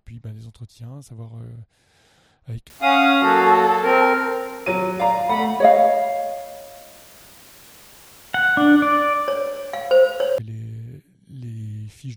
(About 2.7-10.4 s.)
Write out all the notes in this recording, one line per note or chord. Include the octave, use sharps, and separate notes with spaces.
C#4 F5 F#5 D#6
F#3 A#3 F#4 A4
C4 A#4
F#3 D#7
D5 F5 A#5
A3 F#5 B5
C#5 D#5 F5
F#5
D4
D5
C#5
F5
C5
C#5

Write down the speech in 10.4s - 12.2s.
les, fiches